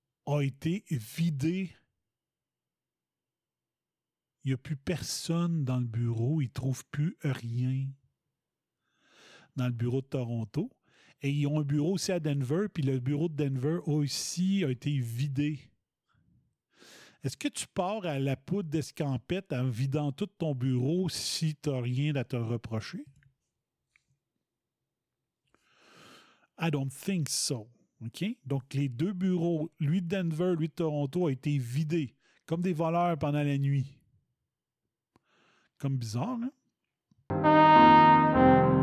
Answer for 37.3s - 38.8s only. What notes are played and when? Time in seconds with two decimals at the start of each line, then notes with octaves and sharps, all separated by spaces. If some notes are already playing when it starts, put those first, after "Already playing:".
Already playing: G2 D#3 C4 G4
37.45 D#4
37.75 F2 D#3 A#3 F4
38.34 F1 F2 C3 D#3 G3 C4